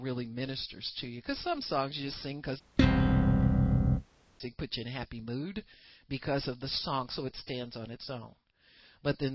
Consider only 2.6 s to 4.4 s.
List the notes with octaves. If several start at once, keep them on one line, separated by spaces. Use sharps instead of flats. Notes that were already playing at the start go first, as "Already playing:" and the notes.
E1 C2 G2 C4